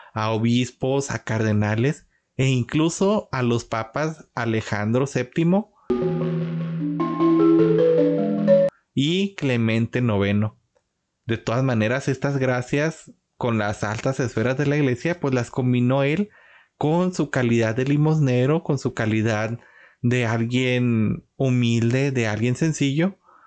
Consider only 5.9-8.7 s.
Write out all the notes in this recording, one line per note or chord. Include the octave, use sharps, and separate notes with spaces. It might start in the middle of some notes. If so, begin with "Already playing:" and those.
Already playing: B3 F#4
E3
E3
E3
E3
D4
B3 E4
E3 E4
E3 G#4
E3 A4
E3 B4
D4 D5
G#3
E3
C#5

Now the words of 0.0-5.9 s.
a obispos, a cardenales e incluso a los papas Alejandro VII